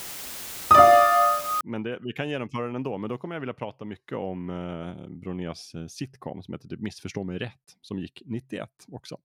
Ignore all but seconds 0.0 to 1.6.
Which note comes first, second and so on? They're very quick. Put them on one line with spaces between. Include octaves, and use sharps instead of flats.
D#6 D5 F5